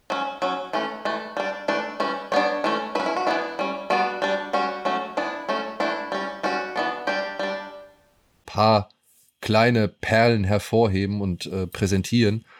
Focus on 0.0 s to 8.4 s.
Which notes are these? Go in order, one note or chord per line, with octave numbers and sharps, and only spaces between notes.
F#3 C#4
F#3 C#4
E3 A3 C#4
E3 A3
G3 D4
E3 A3 D4
E3 G3 C#4
G3 B3 D4 C#5
E3 A3 C#4
F#3 C#4 B4
E4
F#4
E3 B3 D4 E4
G3 C#4
G3 B3 D4 F#4
G3 D4
G3 C#4 F#4
F#3 A3 C#4
E3 B3 D4 E4
F#3 A3 C#4
E3 A3 D4 E4
G3 C#4
G3 C#4 F#4
E3 B3 D4
G3 D4 G4
G3 D4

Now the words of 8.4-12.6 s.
paar kleine Perlen hervorheben und äh, präsentieren.